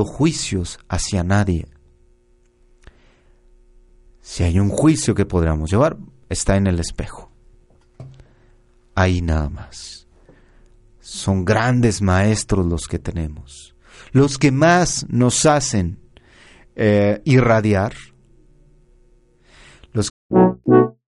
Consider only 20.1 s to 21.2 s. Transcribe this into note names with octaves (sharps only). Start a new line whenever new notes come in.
B1 A2 F#3
B2 A3 D#4 F#4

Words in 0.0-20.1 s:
juicios hacia nadie. Si hay un juicio que podríamos llevar, está en el espejo. Ahí nada más. Son grandes maestros los que tenemos. Los que más nos hacen eh, irradiar los